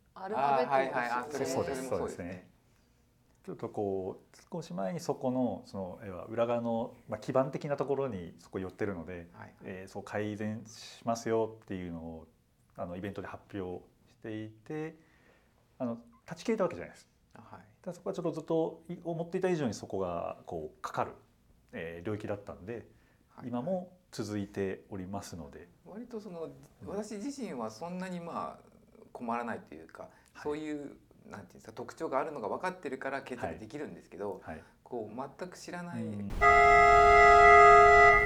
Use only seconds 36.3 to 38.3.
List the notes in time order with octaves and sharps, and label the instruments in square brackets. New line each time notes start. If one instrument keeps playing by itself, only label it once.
[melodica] G#4 E5 F5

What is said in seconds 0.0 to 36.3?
アルファベッはいはい。あトです。よね。そうですそうですねちょっとこう少し前にそこのその要は裏側の、まあ、基盤的なところにそこ寄ってるので、はいえーそう改善しますよっていうのをあのイベントで発表していてあの断ち切れたわけじゃないです。はい。ただそこはちょっとずっとい思っていた以上にそこがこうかかる、えー領域だったんで、はい今も続いておりますので、割とその私自身はそんなにまあ困らないというか、そういうなんていうんですか特徴があるのが分かってるから決定できるんですけど、はい、こう全く知らないうん。